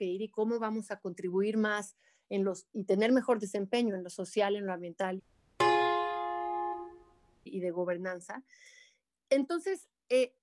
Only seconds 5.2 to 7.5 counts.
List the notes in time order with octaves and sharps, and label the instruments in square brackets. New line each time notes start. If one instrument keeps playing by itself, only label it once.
[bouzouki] F4 G#4